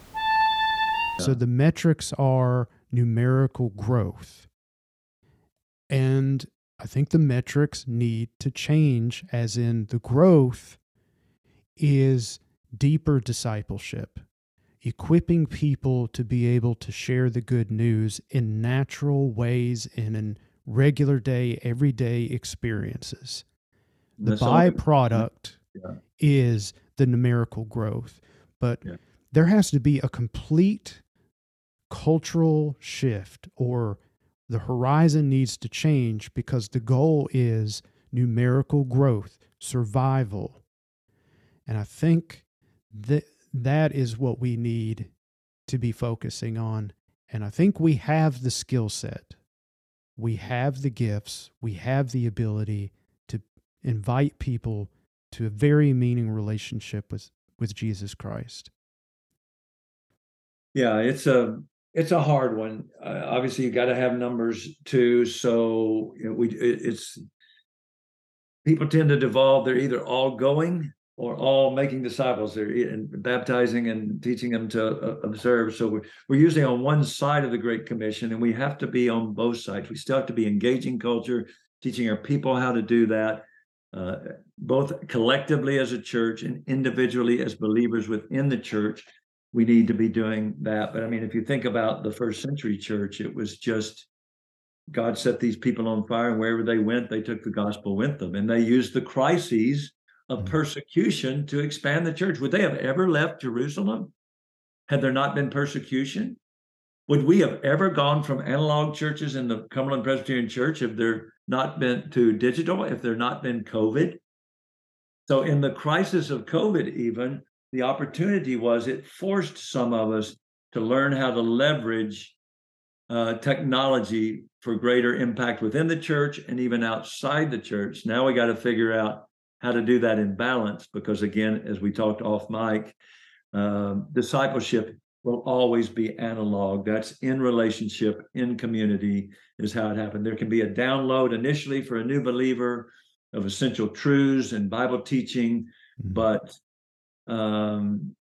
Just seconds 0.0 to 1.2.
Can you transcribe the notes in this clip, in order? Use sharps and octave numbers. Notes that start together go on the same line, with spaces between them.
A5
A#5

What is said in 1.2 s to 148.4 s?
So the metrics are numerical growth. And I think the metrics need to change, as in the growth is deeper discipleship, equipping people to be able to share the good news in natural ways and in regular day, everyday experiences. The byproduct yeah. is the numerical growth, but yeah. there has to be a complete cultural shift or the horizon needs to change because the goal is numerical growth, survival. And I think that that is what we need to be focusing on. And I think we have the skill set. We have the gifts, we have the ability to invite people to a very meaning relationship with with Jesus Christ. Yeah, it's a it's a hard one. Uh, obviously, you got to have numbers too. So you know, we it, it's people tend to devolve. They're either all going or all making disciples. They're and baptizing and teaching them to uh, observe. So we're, we're usually on one side of the Great Commission, and we have to be on both sides. We still have to be engaging culture, teaching our people how to do that, uh, both collectively as a church and individually as believers within the church, we need to be doing that. But I mean, if you think about the first century church, it was just God set these people on fire, and wherever they went, they took the gospel with them. And they used the crises of mm-hmm. persecution to expand the church. Would they have ever left Jerusalem had there not been persecution? Would we have ever gone from analog churches in the Cumberland Presbyterian Church if there not been to digital, if there not been COVID? So in the crisis of COVID, even the opportunity was it forced some of us to learn how to leverage uh, technology for greater impact within the church and even outside the church. Now we got to figure out how to do that in balance because, again, as we talked off mic, um, discipleship will always be analog. That's in relationship, in community, is how it happened. There can be a download initially for a new believer of essential truths and Bible teaching, mm-hmm. but um,